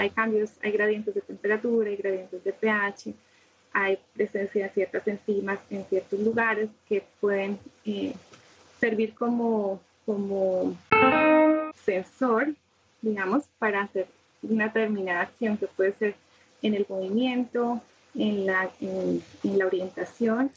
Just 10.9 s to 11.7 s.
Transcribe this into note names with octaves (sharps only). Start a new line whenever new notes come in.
A4
C4
D#4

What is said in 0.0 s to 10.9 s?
hay cambios, hay gradientes de temperatura, hay gradientes de pH, hay presencia de ciertas enzimas en ciertos lugares que pueden eh, servir como, como